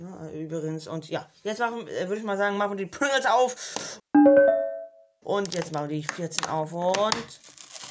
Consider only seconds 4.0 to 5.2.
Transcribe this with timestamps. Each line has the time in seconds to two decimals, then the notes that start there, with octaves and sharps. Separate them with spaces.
4.15 D4
4.26 C#5
4.37 C#5
4.48 E5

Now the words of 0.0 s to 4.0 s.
ne, übrigens. Und ja, jetzt machen, äh, würde ich mal sagen, machen wir die Pringles auf.